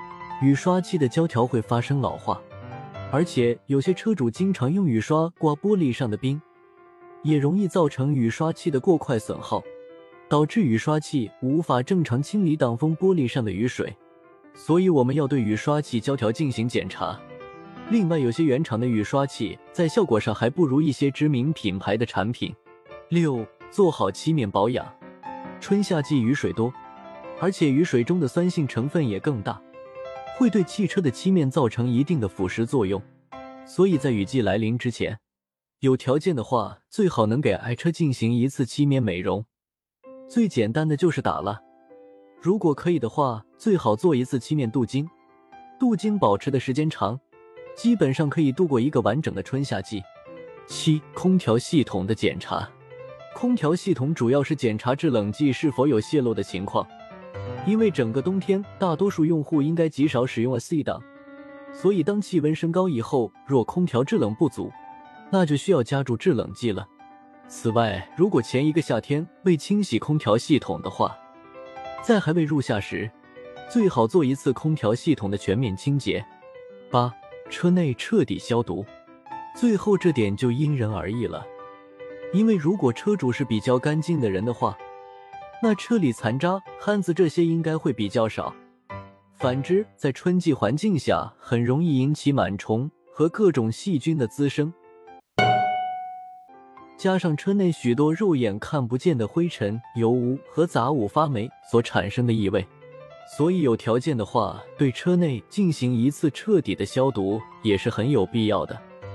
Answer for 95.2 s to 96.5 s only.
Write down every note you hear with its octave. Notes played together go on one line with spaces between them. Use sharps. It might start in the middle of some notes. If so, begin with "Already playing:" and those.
F#5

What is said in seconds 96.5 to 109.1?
加上车内许多肉眼看不见的灰尘、油污和杂物发霉所产生的异味。所以有条件的话，对车内进行一次彻底的消毒也是很有必要的。